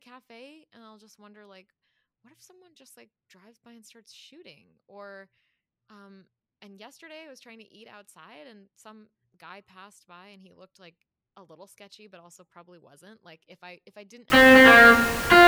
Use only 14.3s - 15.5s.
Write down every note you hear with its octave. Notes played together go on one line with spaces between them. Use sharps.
C4
C4
A#3
F4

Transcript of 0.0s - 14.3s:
cafe and I'll just wonder, like, what if someone just like drives by and starts shooting? Or, um, and yesterday I was trying to eat outside and some guy passed by and he looked like a little sketchy but also probably wasn't like if i if i didn't